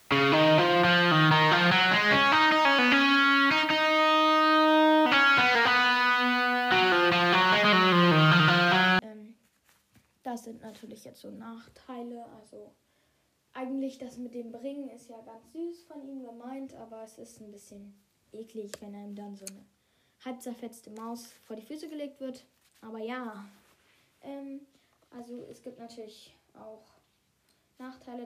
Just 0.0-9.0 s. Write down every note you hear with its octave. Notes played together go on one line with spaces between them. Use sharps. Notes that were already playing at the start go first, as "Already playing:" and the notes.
C#3
D#3
F3
F3
D#3
D#3
F3
F#3
G#3
C#4
D#4
D#4
C#4
B3
C#4
D#4
D#4
B3
C#4
B3
A#3
B3
F#3
F3
F3
F#3
G#3
G#3
F#3
F3
D#3
F3
D#3
F3
F#3